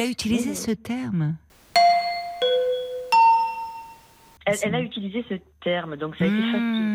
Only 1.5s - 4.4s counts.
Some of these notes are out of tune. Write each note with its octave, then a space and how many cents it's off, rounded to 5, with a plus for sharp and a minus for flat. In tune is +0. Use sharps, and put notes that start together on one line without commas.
F5 -5
B4 +30
A#5 -40